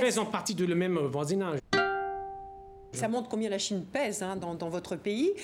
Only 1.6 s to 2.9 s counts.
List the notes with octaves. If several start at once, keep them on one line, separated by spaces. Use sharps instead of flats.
G4 F5